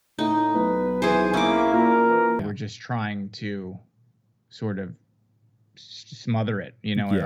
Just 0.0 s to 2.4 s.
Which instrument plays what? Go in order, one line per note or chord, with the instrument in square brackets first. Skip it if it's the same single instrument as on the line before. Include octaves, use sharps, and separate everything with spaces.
[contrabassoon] A2 [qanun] D#4
[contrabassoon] B1 [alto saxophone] B4
[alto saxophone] E3 [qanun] G#4 C5 [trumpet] G#5
[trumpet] A#3 [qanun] C#4 D6 [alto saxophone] E4
[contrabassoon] A#2 [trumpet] A#4
[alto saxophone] E3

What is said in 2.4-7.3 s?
they were just trying to sort of smother it, you know, Yeah.